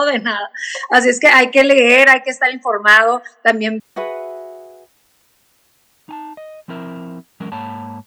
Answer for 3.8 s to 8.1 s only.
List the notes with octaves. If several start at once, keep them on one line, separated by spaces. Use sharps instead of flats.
F#4 G#4 B4 E5
D#4 G#5 A5
D#5
F3 C4 E4 A#4 E5
E3 F#3 G#3 C#4 A#4
G#2 A#3 C#5 F#5 A5 B5